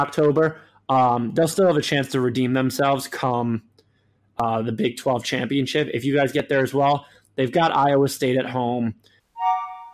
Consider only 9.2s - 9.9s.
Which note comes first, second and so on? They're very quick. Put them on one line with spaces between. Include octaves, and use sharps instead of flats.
A#5 F#5 D6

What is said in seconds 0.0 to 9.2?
October um, they'll still have a chance to redeem themselves come uh, the Big 12 championship if you guys get there as well they've got Iowa State at home